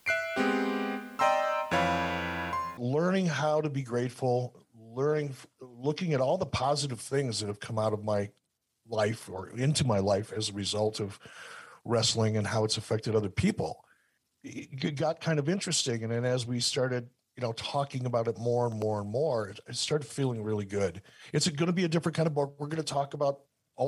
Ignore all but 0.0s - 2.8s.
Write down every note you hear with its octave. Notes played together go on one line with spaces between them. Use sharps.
E5 F#6 C7 D7
G#3 B3 C4 G4
D5 D#5 G5 A#5 C6 E6
F2 E3 C#5 F5 B5
C6